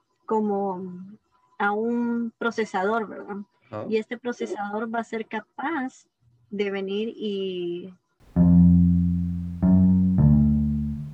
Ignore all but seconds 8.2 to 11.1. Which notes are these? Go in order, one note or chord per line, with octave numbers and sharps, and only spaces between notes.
F2
F#2
D2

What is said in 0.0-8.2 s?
como a un procesador, ¿verdad? Ah. Y este procesador va a ser capaz de venir y